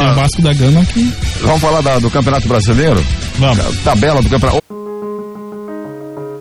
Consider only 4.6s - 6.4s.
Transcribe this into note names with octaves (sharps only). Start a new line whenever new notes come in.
G#3
G#4
G#3
G#3
G#3
G#3
D#4
C#3
D#4
C#3